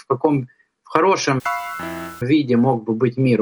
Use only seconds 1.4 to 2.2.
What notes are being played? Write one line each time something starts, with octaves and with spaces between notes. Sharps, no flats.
F5 B5 C#6 E6 F#6 C7
F2 E4